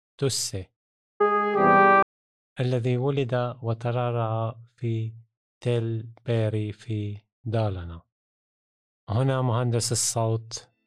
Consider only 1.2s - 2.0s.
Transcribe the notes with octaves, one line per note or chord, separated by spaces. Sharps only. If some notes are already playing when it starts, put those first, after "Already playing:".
Already playing: G#3 G#4
E2 C3 E3 G3 G4